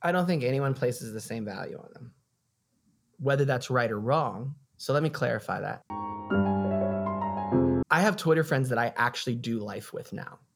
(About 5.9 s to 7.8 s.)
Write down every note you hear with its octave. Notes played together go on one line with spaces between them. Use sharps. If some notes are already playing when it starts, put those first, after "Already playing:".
Already playing: G#2 G5 A#5 C#6
G2 G3 F6
G#5
C#5
E5
C#5
E5
C6
A#5
G#5
F2 C3 F3 G#3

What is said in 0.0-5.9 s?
I don't think anyone places the same value on them, whether that's right or wrong. So let me clarify that.